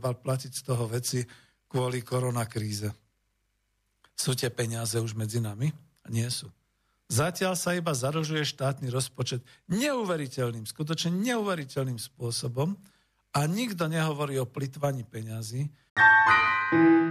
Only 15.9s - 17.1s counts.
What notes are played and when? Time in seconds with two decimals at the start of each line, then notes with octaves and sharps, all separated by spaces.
15.97 A5 C#6 G6 A6 A#6
16.26 C6 D#6 F#6 A#6 B6 D7
16.72 E3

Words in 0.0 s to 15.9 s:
platiť z toho veci kvôli koronakríze. Sú tie peniaze už medzi nami? Nie sú. Zatiaľ sa iba zadlžuje štátny rozpočet neuveriteľným, skutočne neuveriteľným spôsobom a nikto nehovorí o plitvaní peňazí,